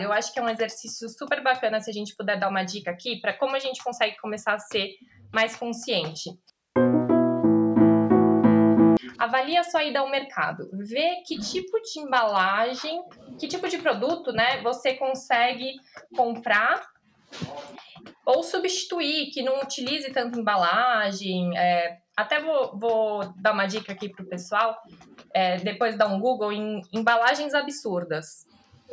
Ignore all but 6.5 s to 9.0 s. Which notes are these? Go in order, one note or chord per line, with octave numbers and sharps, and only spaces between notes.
B2 C5
D#4
B2 E4
A2 E3
A2 E3
A2 E3 F#4
A2 E3
A2 E3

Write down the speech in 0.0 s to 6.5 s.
Eu acho que é um exercício super bacana se a gente puder dar uma dica aqui para como a gente consegue começar a ser mais consciente.